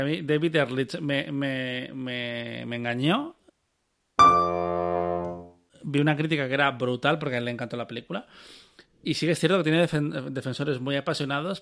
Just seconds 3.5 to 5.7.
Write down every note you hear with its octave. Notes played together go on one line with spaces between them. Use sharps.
F2 D6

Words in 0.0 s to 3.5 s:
a mí David Ehrlich me, me, me, me engañó.